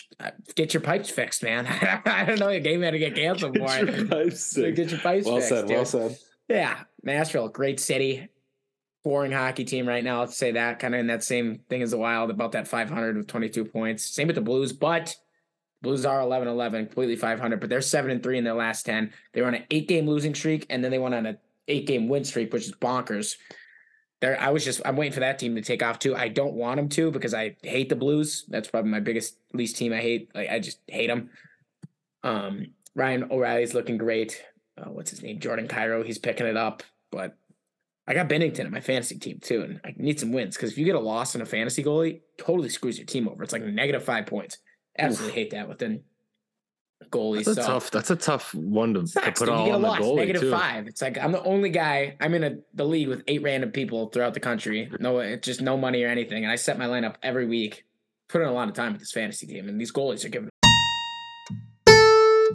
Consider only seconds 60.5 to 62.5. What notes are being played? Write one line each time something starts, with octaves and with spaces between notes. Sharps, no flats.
A#5
A4